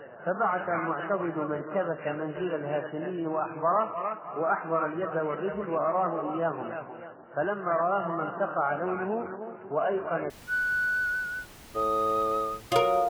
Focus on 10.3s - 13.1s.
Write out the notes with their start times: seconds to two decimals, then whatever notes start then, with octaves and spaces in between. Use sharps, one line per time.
10.49 F#6
11.76 A2 D#6
12.72 F#3 F4 A#4 D#6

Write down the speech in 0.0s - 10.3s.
فبعث المعتضد من كبس منزل الهاشمي وأحضره وأحضر اليد والرجل وأراه إياهما فلما رآهما انتقع لونه وأيقن